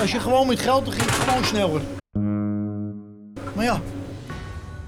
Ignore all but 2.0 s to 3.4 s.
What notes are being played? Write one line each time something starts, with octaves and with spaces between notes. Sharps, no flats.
G#2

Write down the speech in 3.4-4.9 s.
Maar ja,